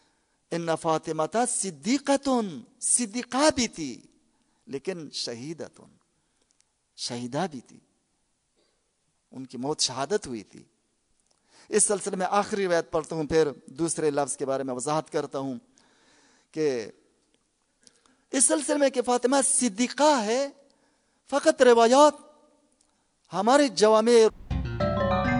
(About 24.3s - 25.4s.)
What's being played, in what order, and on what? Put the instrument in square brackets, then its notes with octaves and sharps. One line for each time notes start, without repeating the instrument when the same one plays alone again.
[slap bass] C2 F2
A#2
[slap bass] C#2 G#2 F#3 [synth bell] D5 E6 [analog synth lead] E5
[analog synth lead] G3 [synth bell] C#5 C6
[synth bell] F#5 D6 D#6
[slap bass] E1 D2 [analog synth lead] B3 [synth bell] G6 A6 C7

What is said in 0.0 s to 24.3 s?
ان فاطمہ صدیقتن صدیقہ بھی تھی، لیکن شہیدتن شہیدہ بھی تھی۔ ان کی موت شہادت ہوئی تھی۔ اس سلسلے میں آخری روایت پڑھتا ہوں، پھر دوسرے لفظ کے بارے میں وضاحت کرتا ہوں کہ اس سلسلے میں کہ فاطمہ صدیقہ ہے، فقط روایات ہمارے جوام